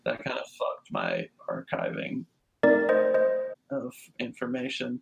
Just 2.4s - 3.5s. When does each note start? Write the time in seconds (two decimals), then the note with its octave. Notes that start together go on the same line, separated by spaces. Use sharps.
2.63 A3 C4 D#4 A#4 D5
2.89 C5 D#5
3.14 C5 D#5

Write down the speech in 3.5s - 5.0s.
of information.